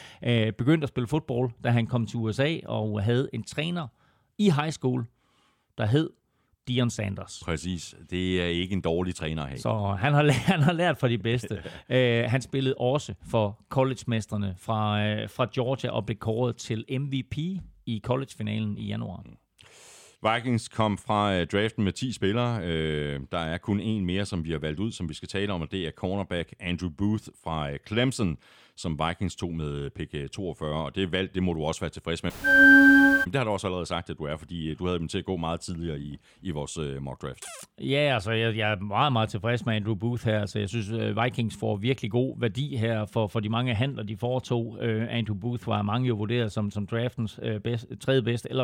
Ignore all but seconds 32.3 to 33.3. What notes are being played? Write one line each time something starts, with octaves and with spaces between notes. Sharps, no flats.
C#4 G6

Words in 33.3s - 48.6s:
Men det har du også allerede sagt, at du er, fordi øh, du havde dem til at gå meget tidligere i, i vores øh, mock draft. Ja, altså jeg, jeg er meget, meget tilfreds med Andrew Booth her. Altså, jeg synes, øh, Vikings får virkelig god værdi her for, for de mange handler, de foretog. Uh, Andrew Booth var mange jo vurderet som, som draftens uh, bedst, tredje bedste eller